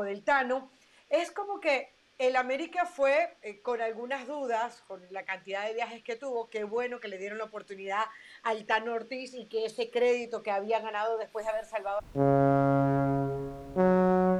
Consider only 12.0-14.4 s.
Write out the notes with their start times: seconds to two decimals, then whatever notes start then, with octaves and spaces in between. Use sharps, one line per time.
12.16 C#3
13.77 F#3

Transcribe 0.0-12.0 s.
del Tano. Es como que el América fue eh, con algunas dudas, con la cantidad de viajes que tuvo, qué bueno que le dieron la oportunidad al Tan Ortiz y que ese crédito que había ganado después de haber salvado